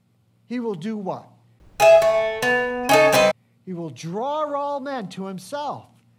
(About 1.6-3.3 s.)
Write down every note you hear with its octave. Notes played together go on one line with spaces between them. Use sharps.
G#4 E5
A3
B3
C#4 D#4 A4
G3 C4 B4 D#5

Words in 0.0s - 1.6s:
he will do what?